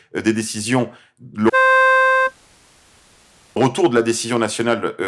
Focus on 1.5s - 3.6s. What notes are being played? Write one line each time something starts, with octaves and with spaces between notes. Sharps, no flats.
C5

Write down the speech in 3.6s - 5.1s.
retour de la décision nationale,